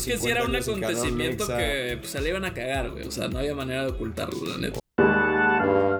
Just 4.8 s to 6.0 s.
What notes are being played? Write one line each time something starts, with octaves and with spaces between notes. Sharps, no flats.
D#2 G3 G#3 F#5 A5
G2 F5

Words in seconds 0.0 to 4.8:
Es que si era un acontecimiento que pues, se le iban a cagar, güey. O sea, no había manera de ocultarlo, la neta.